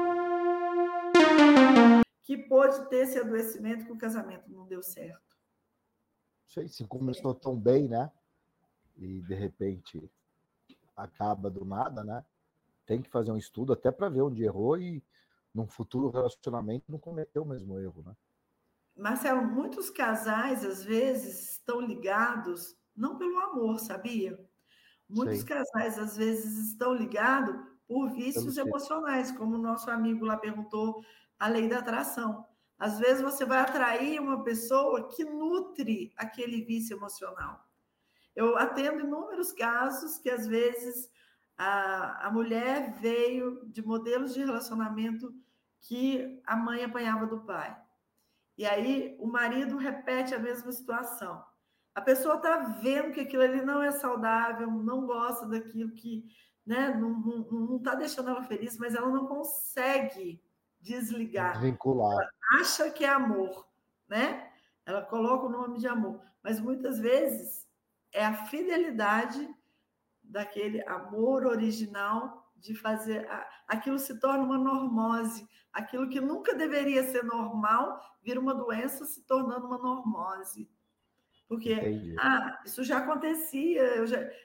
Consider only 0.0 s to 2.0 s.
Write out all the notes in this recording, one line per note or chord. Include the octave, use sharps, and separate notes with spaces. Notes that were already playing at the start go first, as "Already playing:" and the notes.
Already playing: F4
F4
D#4
D4
C4
A#3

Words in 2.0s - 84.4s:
que pode ter esse adoecimento que o casamento não deu certo. Sei, se começou tão bem, né? E de repente acaba do nada, né? Tem que fazer um estudo até para ver onde errou e num futuro relacionamento não cometeu o mesmo erro, né? Marcelo, muitos casais às vezes estão ligados não pelo amor, sabia? Muitos casais às vezes estão ligados por vícios emocionais, como o nosso amigo lá perguntou, a lei da atração. Às vezes você vai atrair uma pessoa que nutre aquele vício emocional. Eu atendo inúmeros casos que às vezes a, a mulher veio de modelos de relacionamento que a mãe apanhava do pai. E aí o marido repete a mesma situação. A pessoa está vendo que aquilo ali não é saudável, não gosta daquilo que, né, não está deixando ela feliz, mas ela não consegue desligar. Desvincular. Ela acha que é amor, né? Ela coloca o nome de amor, mas muitas vezes é a fidelidade daquele amor original de fazer aquilo se torna uma normose, aquilo que nunca deveria ser normal vira uma doença se tornando uma normose. Porque Entendi. ah, isso já acontecia, eu já,